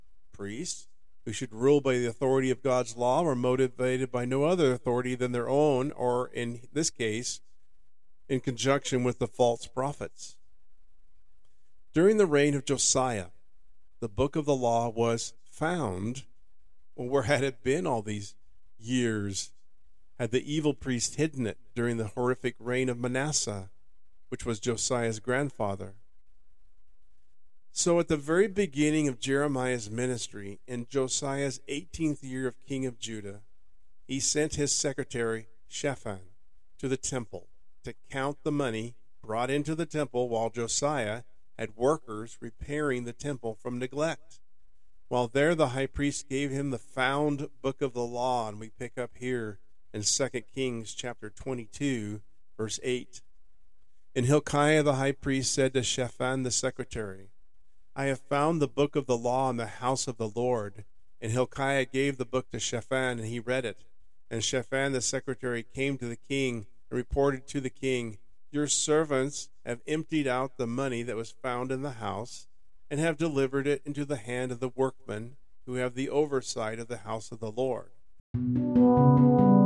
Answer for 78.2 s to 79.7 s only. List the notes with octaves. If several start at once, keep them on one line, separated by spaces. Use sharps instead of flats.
B2
D4
B3
C#3
B3
G3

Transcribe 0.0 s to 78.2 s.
Priests who should rule by the authority of God's law were motivated by no other authority than their own, or in this case, in conjunction with the false prophets. During the reign of Josiah, the book of the law was found. Well, where had it been all these years? Had the evil priest hidden it during the horrific reign of Manasseh, which was Josiah's grandfather? So, at the very beginning of Jeremiah's ministry, in Josiah's 18th year of king of Judah, he sent his secretary, Shaphan, to the temple to count the money brought into the temple while Josiah had workers repairing the temple from neglect. While there, the high priest gave him the found book of the law, and we pick up here in 2 Kings chapter 22, verse 8. And Hilkiah the high priest said to Shaphan the secretary, I have found the book of the law in the house of the Lord. And Hilkiah gave the book to Shaphan, and he read it. And Shaphan the secretary came to the king and reported to the king, Your servants have emptied out the money that was found in the house, and have delivered it into the hand of the workmen who have the oversight of the house of the Lord.